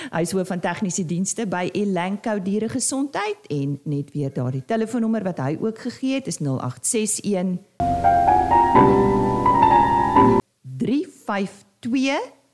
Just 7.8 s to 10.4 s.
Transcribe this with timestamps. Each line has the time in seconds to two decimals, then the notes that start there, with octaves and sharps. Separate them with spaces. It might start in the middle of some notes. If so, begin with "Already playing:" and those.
Already playing: E2 C3 F3 F5
8.04 F5 G5
8.27 F#5 G#5
8.51 G#5 A#5
8.74 C#2 B2 G3 B3 D4 A5 B5
9.46 B5
9.54 A#5
9.62 A5
9.71 G#5 A#5
10.15 A#2 G3 C4 A5 B5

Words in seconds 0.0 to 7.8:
Hy is hoof van tegniese dienste by Elanco Diere Gesondheid en net weer daardie telefoonnommer wat hy ook gegee het is 0861